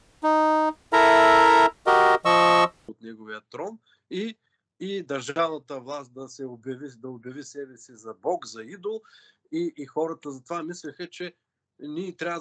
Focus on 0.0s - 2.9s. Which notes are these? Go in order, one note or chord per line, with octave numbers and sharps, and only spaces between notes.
D#4
E4 A4 A#4 E5 A#5
F#4 G4 A#4 D#5
F3 D#5 C#6 E6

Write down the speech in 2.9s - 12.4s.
от неговия трон и, и държавната власт да се обяви, да обяви себе си за Бог, за идол и, и хората затова мислеха, че ние трябва